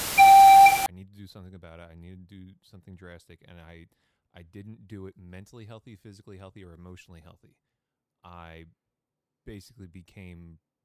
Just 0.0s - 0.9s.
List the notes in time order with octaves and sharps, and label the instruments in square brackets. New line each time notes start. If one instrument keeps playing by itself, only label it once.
[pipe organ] G5